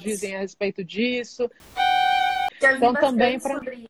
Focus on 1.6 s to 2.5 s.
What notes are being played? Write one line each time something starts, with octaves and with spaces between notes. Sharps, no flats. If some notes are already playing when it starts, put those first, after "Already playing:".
F#5 G5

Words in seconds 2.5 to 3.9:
então, também para